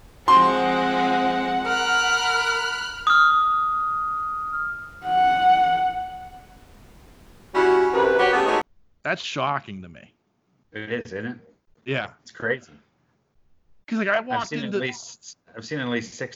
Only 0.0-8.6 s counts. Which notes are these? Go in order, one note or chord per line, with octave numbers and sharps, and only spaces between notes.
F3 G#3 C4 F#5 C6
A#4 B5 F6 F#6
D#6 F6
F#5
G3 C#4 E4 F#4
F#2 C3 B4
F#3 F#4 G4 B4 C#5 F#5
C#3 A3 B3 G4
G#3 A3 D#4 F#4 C#5